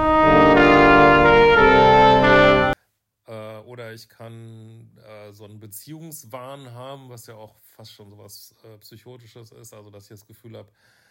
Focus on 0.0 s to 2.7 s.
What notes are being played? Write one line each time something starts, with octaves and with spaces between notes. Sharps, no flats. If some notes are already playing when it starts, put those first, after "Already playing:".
Already playing: D#4
D3 G3 A#3
F4
A#4
C3 G3 C4 A4
D4